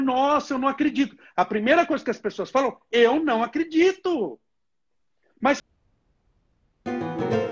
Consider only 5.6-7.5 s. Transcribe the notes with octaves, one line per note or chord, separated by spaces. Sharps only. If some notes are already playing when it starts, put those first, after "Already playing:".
B3 F4 G4
E3
C3 F#3 A#4
A4 A#4 C5 D#5 F5